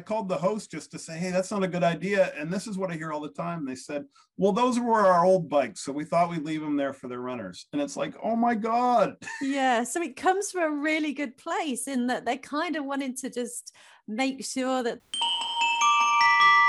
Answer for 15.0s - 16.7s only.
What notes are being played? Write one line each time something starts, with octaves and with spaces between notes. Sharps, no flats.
G7
A#5 F#7
A#5 F#7
A#5 E7
D6 D7
A#5 D7
A#5 B6
D6 B6